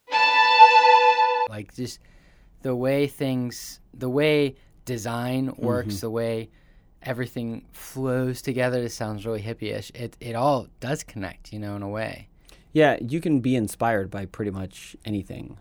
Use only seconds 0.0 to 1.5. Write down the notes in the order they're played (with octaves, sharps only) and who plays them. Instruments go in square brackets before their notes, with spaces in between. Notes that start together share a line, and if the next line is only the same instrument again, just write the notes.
[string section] B4 A5